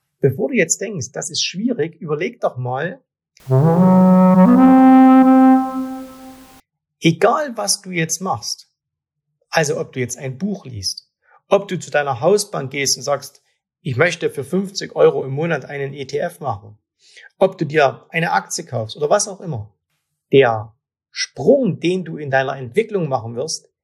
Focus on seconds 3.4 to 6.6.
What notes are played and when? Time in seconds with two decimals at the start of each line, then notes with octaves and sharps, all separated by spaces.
3.49 C3
3.64 E3
3.79 F#3
4.36 F#3
4.46 B3
4.56 C4
5.24 C4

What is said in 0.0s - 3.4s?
bevor du jetzt denkst, das ist schwierig, überleg doch mal,